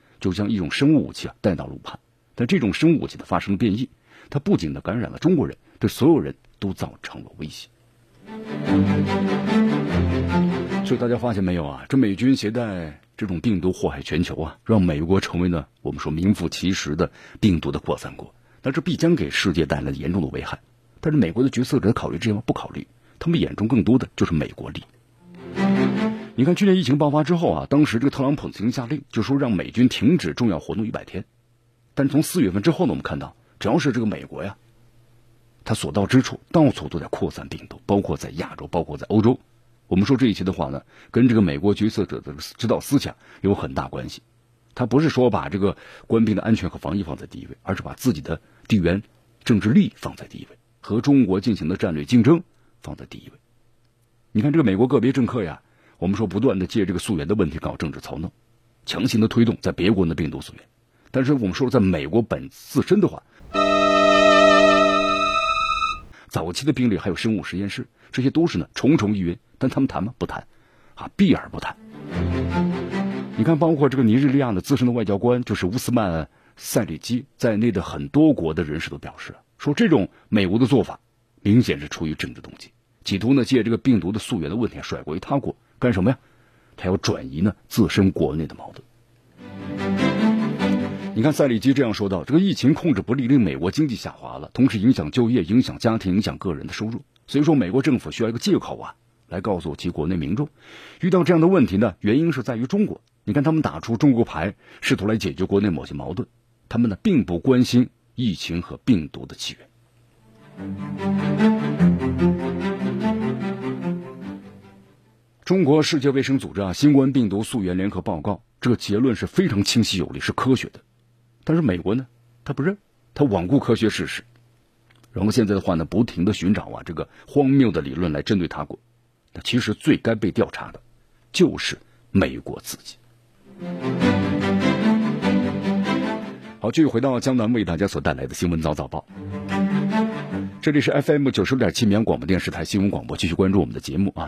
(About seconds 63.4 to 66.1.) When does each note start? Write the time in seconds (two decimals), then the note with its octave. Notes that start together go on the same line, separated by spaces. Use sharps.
63.55 G2 D#5 E5 D#6 E6